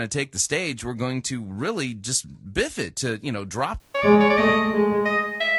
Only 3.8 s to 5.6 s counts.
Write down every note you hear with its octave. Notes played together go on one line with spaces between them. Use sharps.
C#5
G#3 D5
C#5
D5
A3 D#5
G#3
D#5
E5